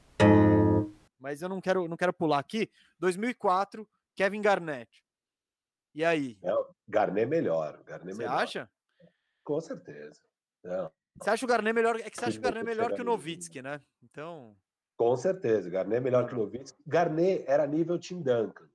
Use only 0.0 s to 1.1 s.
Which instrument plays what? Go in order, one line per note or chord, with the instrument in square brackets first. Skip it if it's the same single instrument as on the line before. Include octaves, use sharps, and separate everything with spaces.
[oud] F2 G#2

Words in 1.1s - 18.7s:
Mas eu não quero, não quero pular aqui. 2004, Kevin Garnett. E aí? É, Garnett é melhor. Garnett você melhor. acha? Com certeza. Não. Você acha o Garnett melhor? É que você acha o Garnett melhor que o Novitsky, né? Então. Com certeza, Garnet é melhor que o Novitsky. Garnet era nível Tim Duncan.